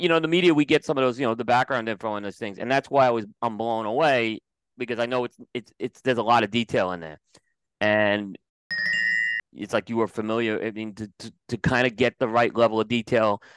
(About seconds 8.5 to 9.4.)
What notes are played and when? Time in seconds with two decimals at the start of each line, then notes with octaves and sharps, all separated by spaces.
8.71 A#6
8.78 A6
8.86 B6
8.93 F7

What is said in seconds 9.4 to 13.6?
it's like you were familiar. I mean, to, to, to kind of get the right level of detail